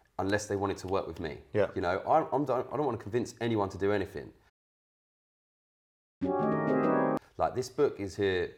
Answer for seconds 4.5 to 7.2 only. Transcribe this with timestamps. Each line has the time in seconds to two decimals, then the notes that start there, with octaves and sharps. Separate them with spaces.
6.21 F#3 C#4 D4 F#4 G4
6.39 D#3 A3 D#5
6.52 A#4
6.67 C4 G4 G#4 C5 E5
6.83 G3 D#4 B4 C#5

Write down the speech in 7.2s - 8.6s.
Like this book is here.